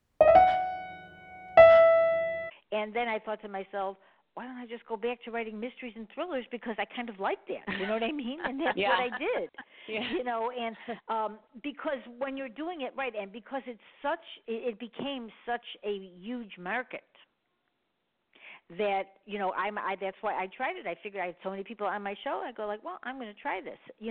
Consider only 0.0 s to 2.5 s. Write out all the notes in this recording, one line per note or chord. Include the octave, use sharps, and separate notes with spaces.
D#5
E5
F#5
E5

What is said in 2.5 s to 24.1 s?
and then I thought to myself why don't I just go back to writing mysteries and thrillers because I kind of like that. You know what I mean? And that's Yeah. what I did. Yeah. You know, and um because when you're doing it right and because it's such it, it became such a huge market. that you know i'm i that's why i tried it i figured i had so many people on my show i go like well i'm going to try this you